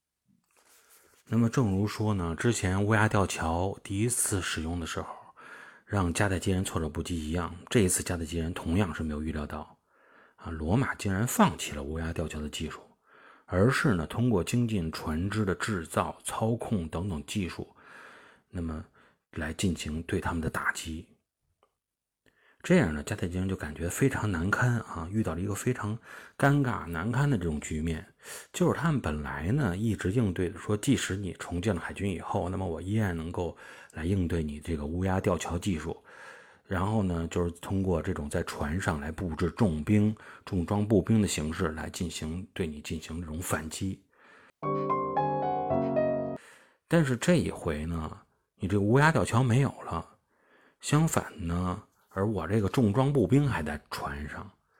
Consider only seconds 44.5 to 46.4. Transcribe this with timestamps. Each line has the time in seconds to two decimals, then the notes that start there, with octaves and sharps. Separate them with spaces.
44.62 D3 G3 C4 C#6
44.90 C6
45.16 D3 G3 C4 G#5
45.42 F#5
45.70 C#3 F#3 A#3 E5
45.96 D#5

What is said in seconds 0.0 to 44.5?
那么正如说呢，之前乌鸦吊桥第一次使用的时候，让迦太基人措手不及一样，这一次迦太基人同样是没有预料到，啊，罗马竟然放弃了乌鸦吊桥的技术，而是呢通过精进船只的制造、操控等等技术，那么来进行对他们的打击。这样呢，迦太基人就感觉非常难堪啊，遇到了一个非常尴尬难堪的这种局面。就是他们本来呢一直应对的说，即使你重建了海军以后，那么我依然能够来应对你这个乌鸦吊桥技术。然后呢，就是通过这种在船上来布置重兵、重装步兵的形式来进行对你进行这种反击。